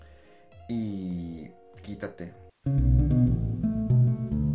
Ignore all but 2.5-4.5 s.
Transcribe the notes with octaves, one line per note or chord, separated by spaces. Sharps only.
C#3
B1
D3
B2
A1
A3
B2
A3
D2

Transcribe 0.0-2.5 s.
y quítate